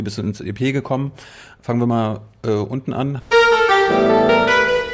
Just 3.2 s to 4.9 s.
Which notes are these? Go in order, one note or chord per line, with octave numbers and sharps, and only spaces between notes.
A#4
A4
G4
A2 E3 G3 B3 E4 G4
A4
A#4
B4
B4